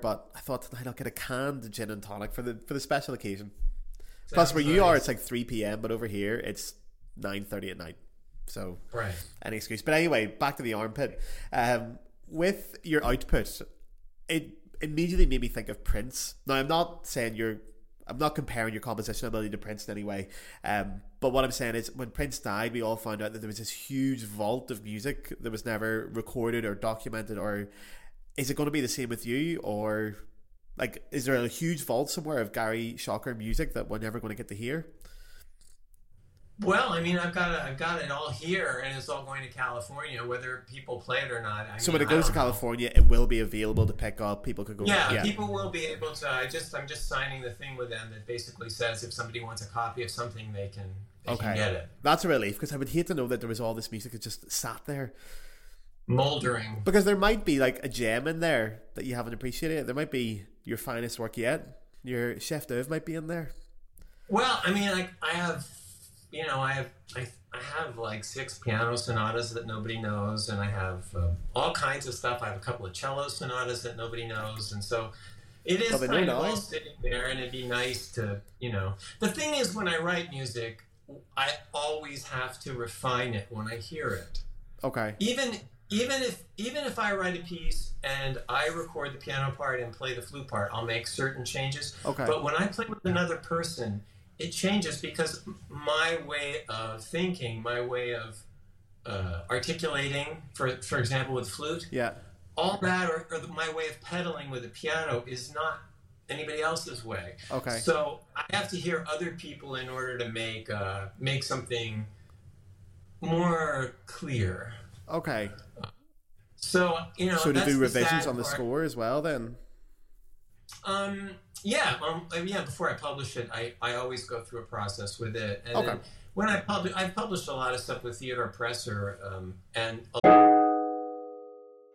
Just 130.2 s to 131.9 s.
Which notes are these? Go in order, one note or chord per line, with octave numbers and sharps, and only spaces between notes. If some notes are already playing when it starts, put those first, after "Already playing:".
D#4 G#4 B4 F#5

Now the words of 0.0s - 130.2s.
But I thought tonight I'll get a canned gin and tonic for the for the special occasion. Plus, Sounds where you are, it's like three p.m., but over here it's nine thirty at night. So right. any excuse. But anyway, back to the armpit. Um, with your output, it immediately made me think of Prince. Now, I'm not saying you're. I'm not comparing your composition ability to Prince in any way. Um, but what I'm saying is, when Prince died, we all found out that there was this huge vault of music that was never recorded or documented. Or is it going to be the same with you? Or like, is there a huge vault somewhere of Gary Schocker music that we're never going to get to hear? Well, I mean, I've got it. I've got it all here, and it's all going to California, whether people play it or not. I So mean, when it goes to don't know. California, it will be available to pick up. People could go. Yeah, people will be able to. I just, I'm just signing the thing with them that basically says if somebody wants a copy of something, they can, they Okay. can get it. That's a relief because I would hate to know that there was all this music that just sat there. Moldering. Because there might be like a gem in there that you haven't appreciated. There might be your finest work yet. Your chef d'oeuvre might be in there. Well, I mean, I, I have, you know, I have, I, I have like six piano sonatas that nobody knows, and I have uh, all kinds of stuff. I have a couple of cello sonatas that nobody knows, and so it is know kind of all sitting there, and it'd be nice to, you know. The thing is, when I write music, I always have to refine it when I hear it. Okay. Even even if even if I write a piece and I record the piano part and play the flute part, I'll make certain changes. Okay. But when I play with another person, it changes because my way of thinking, my way of uh, articulating, for for example, with flute, Yeah. all that, or, or my way of pedaling with the piano is not anybody else's way. Okay. So I have to hear other people in order to make uh, make something more clear. Okay. So you know, So to do revisions on the part. score as well, then. Um, Yeah, um, yeah. Before I publish it, I, I always go through a process with it. And Okay. then when I publish, I've published a lot of stuff with Theodore Presser, um, and a